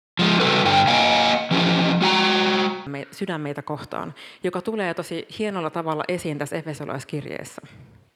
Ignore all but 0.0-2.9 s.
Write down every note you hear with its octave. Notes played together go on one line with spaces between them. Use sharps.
F3 G#3
C#3 G3 C#4 F#4 A4 B4
G2 D3 G5
A#3 D#5 F5 F#5 G#5
E3 F3 C#4 G4
G#3 F#4 G5 A#5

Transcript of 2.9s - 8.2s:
sydän meitä kohtaan, joka tulee tosi hienolla tavalla esiin tässä Efesolaiskirjeessä,